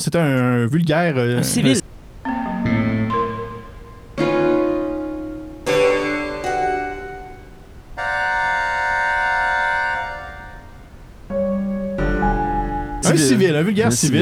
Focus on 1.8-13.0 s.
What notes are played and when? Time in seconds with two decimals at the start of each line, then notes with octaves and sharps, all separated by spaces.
2.25 A#3 C4
2.46 F#3
2.65 A2
3.10 A#4 C6
4.18 C#4 D#4 F4 B4
5.66 D3 B3 G4 B4 C#5
6.44 F#4 F#5
7.98 C5 D5 F5 F#5 A#5
11.30 G3 C#5
11.98 F#1 D3 F3 G3
12.22 E1 G#5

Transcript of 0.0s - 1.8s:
C'était un, vulgaire... euh, Un civil.